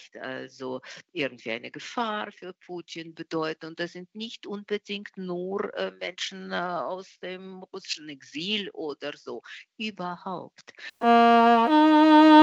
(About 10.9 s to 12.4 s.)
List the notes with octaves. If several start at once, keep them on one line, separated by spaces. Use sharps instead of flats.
A#3
D#4